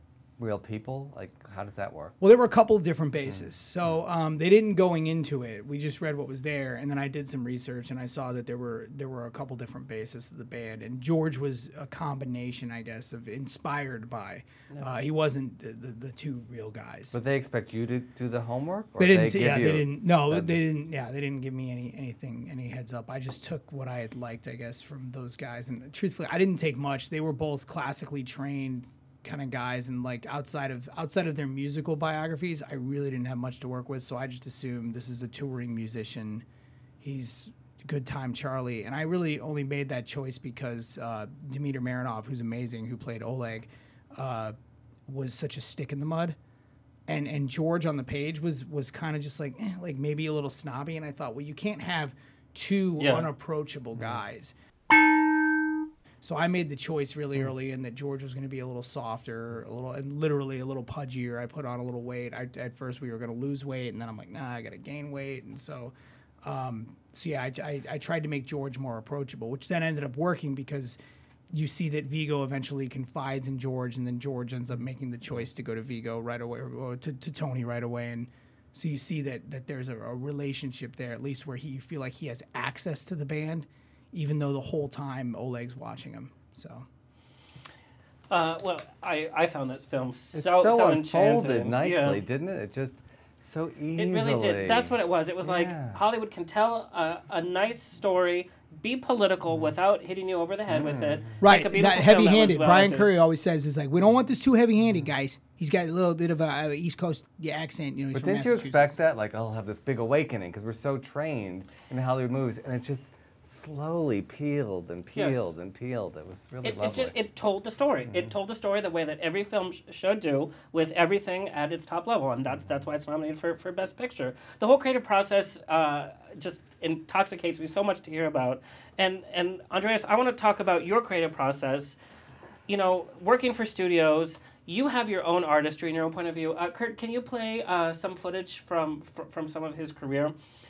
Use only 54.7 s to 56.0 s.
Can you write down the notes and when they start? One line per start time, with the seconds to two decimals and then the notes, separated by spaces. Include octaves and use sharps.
54.90 D#4 A5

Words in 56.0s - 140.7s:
So I made the choice really early in that George was going to be a little softer, a little and literally a little pudgier. I put on a little weight. I, at first we were going to lose weight, and then I'm like, nah, I got to gain weight, and so. Um, so yeah, I, I, I tried to make George more approachable, which then ended up working because you see that Viggo eventually confides in George, and then George ends up making the choice to go to Viggo right away, or to, to Tony right away, and so you see that that there's a, a relationship there, at least where he you feel like he has access to the band, even though the whole time Oleg's watching him. So Uh, well, I, I found this film It's so so, so, unfolded enchanting. nicely, Yeah. didn't it? It just so easily. It really did. That's what it was. It was Yeah. like Hollywood can tell a, a nice story, be political mm. without hitting you over the head with mm. it. right, Like a not that heavy-handed. well Brian. Currie always says is like we don't want this too heavy-handed, mm. guys. He's got a little bit of a, a East Coast yeah, accent. You know, he's But from didn't you expect that? Like, I'll have this big awakening because we're so trained in Hollywood movies, and it just slowly peeled and Yes. peeled and peeled. It was really It, it, lovely. just, it told the story. Mm-hmm. It told the story the way that every film sh- should do, with everything at its top level, and that's that's why it's nominated for, for Best Picture. The whole creative process uh, just intoxicates me so much to hear about. And and Andreas, I want to talk about your creative process. You know, working for studios, you have your own artistry and your own point of view. Uh, Kurt, can you play uh, some footage from fr- from some of his career?